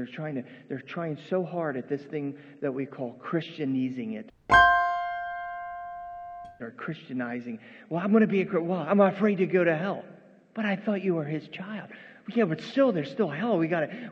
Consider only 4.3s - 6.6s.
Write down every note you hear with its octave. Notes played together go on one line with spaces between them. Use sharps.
F5 C6 G6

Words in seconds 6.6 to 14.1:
or Christianizing. Well, I'm going to be a, well, I'm afraid to go to hell. But I thought you were his child. Yeah, but still, there's still hell. We gotta,